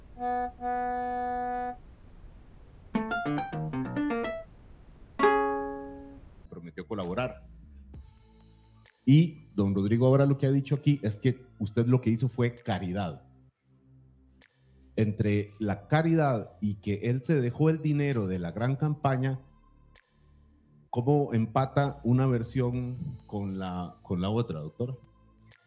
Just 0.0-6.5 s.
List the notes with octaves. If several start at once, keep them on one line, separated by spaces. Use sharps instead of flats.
B3
B3
A3
F5
D3
G5
D#2
C3
B1
D4
A#3
E5
C#4 G#4